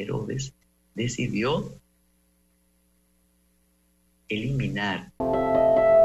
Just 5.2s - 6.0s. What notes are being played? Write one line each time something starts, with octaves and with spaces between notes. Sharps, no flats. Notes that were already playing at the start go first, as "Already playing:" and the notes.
Already playing: C3 F3 A3
E5
D#5
E5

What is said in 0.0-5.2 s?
Herodes decidió eliminar